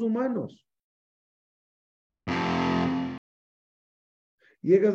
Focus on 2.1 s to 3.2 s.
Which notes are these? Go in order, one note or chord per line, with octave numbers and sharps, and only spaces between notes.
F2 C3